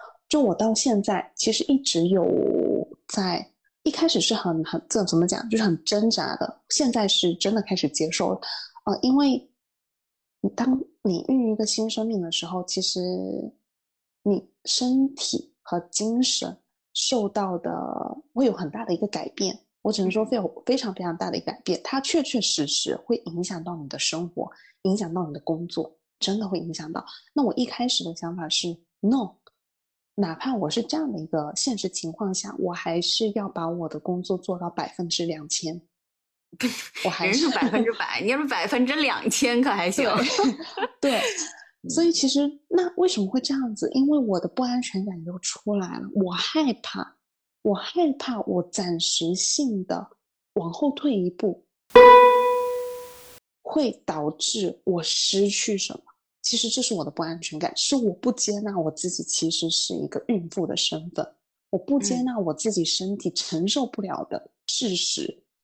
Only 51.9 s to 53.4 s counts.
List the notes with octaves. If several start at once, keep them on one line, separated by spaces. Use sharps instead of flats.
B4